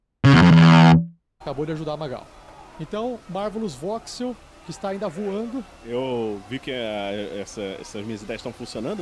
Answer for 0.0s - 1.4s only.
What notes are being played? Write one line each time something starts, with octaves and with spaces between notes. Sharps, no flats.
C#3
E2
F2
E2